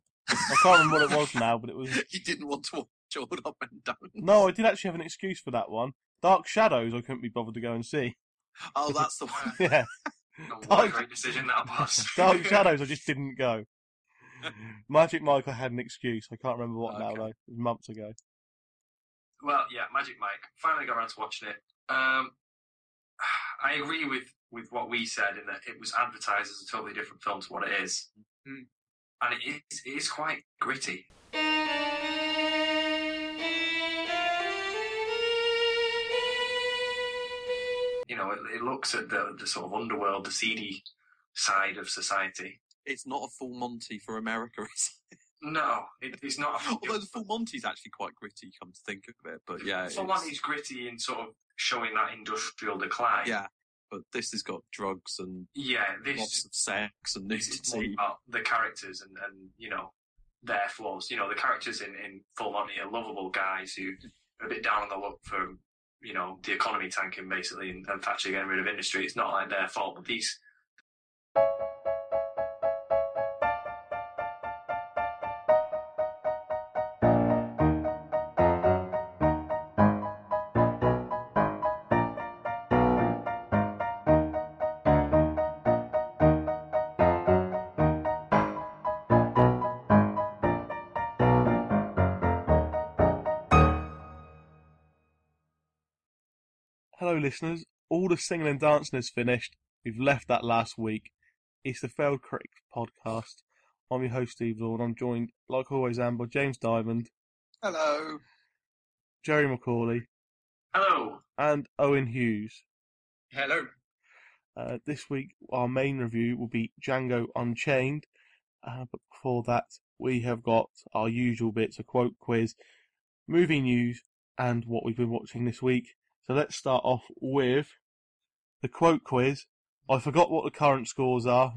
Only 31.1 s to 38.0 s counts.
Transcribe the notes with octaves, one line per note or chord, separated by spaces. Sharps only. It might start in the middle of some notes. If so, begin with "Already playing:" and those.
D#4
D4
D#4
E4
F4
G4
A4
A#4
B4
B4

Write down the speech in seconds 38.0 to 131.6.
You know, it, it looks at the, the sort of underworld, the seedy side of society. It's not a full Monty for America. Is it? No, it, it's not. Although the full Monty's actually quite gritty, come to think of it. But yeah, one, it's gritty in sort of showing that industrial decline. yeah. But this has got drugs and Yeah, lots of sex and this is more about the characters and, and, you know, their flaws. You know, the characters in, in Full Monty are lovable guys who are a bit down on the luck for, you know, the economy tanking basically and, and Thatcher getting rid of industry. It's not like their fault, but these. Hello, listeners. All the singing and dancing is finished. We've left that last week. It's the Failed Critics podcast. I'm your host, Steve Lord. I'm joined, like always, am by James Diamond, Hello. Jerry McCauley, Hello! and Owen Hughes. Hello. Uh, this week, our main review will be Django Unchained. Uh, but before that, we have got our usual bits, a quote quiz, movie news, and what we've been watching this week. So let's start off with the quote quiz. I forgot what the current scores are.